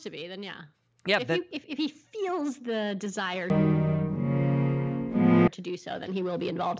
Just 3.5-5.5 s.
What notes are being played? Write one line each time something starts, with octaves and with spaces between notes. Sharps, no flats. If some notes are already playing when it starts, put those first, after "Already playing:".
Already playing: F#2 D#3 G3
C#3 F3 A#3
A2 F3 G#3 B3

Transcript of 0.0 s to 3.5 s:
to be then yeah yeah, if, that, he, if, if he feels the desire